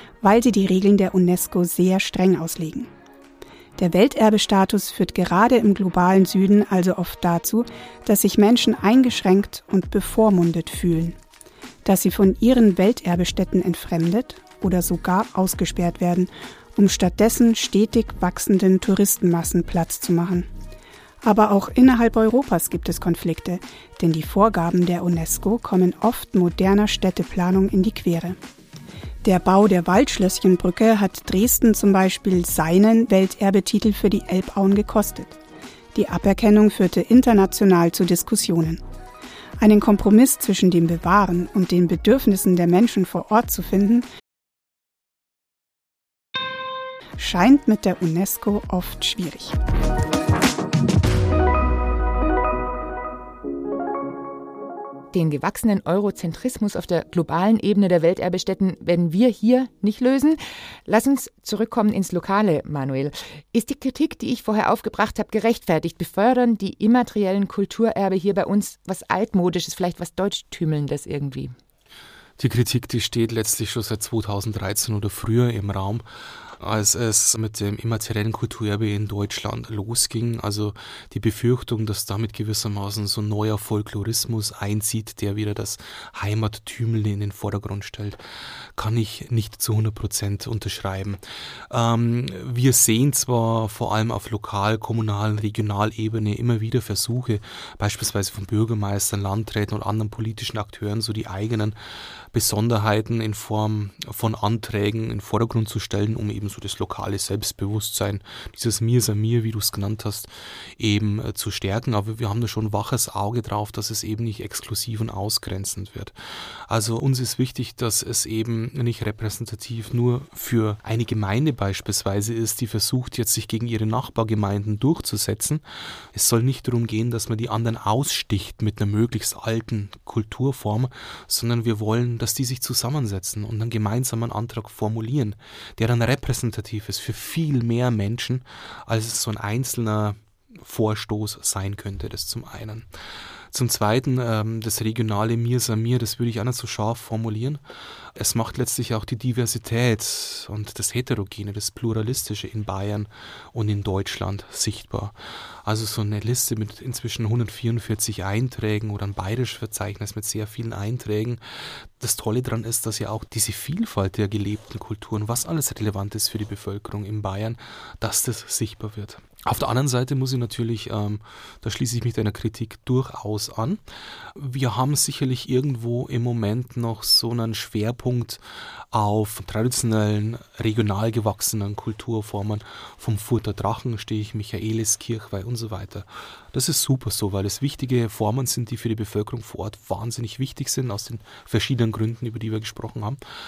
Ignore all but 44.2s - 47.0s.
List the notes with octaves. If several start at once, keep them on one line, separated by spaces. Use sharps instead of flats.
C5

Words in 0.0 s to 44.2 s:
weil sie die Regeln der UNESCO sehr streng auslegen. Der Welterbestatus führt gerade im globalen Süden also oft dazu, dass sich Menschen eingeschränkt und bevormundet fühlen, dass sie von ihren Welterbestätten entfremdet oder sogar ausgesperrt werden, um stattdessen stetig wachsenden Touristenmassen Platz zu machen. Aber auch innerhalb Europas gibt es Konflikte, denn die Vorgaben der UNESCO kommen oft moderner Städteplanung in die Quere. Der Bau der Waldschlösschenbrücke hat Dresden zum Beispiel seinen Welterbetitel für die Elbauen gekostet. Die Aberkennung führte international zu Diskussionen. Einen Kompromiss zwischen dem Bewahren und den Bedürfnissen der Menschen vor Ort zu finden,